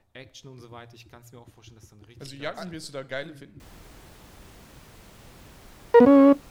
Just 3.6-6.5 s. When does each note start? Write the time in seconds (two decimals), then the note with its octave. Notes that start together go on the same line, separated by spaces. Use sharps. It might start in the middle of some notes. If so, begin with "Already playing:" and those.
5.94 A#4
6.00 B3
6.06 C#4